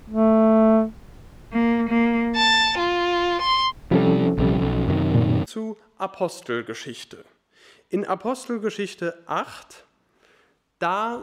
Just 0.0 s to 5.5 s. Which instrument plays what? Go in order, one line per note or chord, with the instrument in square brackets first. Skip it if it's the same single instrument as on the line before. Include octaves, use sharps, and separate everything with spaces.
[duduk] A3
[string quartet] A#3
A#3
A5
F4
C6
[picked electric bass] C3 G3 [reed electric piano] F3 C#4 A4
[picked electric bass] A#1 C3 G3
B1
F#2 C3 D#3
[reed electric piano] A#2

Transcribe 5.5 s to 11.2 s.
zu Apostelgeschichte. In Apostelgeschichte 8 da